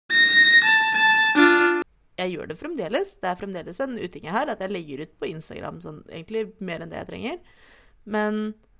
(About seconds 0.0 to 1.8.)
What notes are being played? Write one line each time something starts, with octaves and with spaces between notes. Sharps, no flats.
A#6
A5
A5
D4 F4